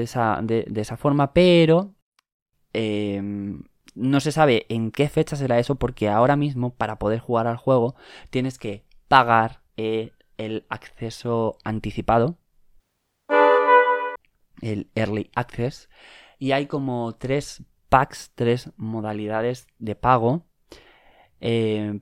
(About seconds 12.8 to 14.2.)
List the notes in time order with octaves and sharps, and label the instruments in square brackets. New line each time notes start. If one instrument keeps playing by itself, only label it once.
[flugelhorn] D4 [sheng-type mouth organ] G#4 B4 D5
[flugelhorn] B4